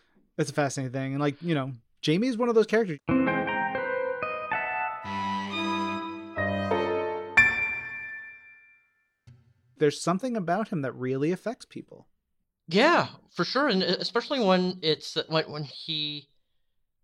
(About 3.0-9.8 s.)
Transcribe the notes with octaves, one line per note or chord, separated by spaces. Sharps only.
E3 C4
G#3 C5 G5
G5 A#5
B4 C5
D#5
E5 F#5 A5
G2 B5
E4 D#6
G2 C5 D#5 A#6
C#4 F4 A4 A#5
A6 D7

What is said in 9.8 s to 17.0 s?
There's something about him that really affects people. Yeah, for sure, and especially when it's when when he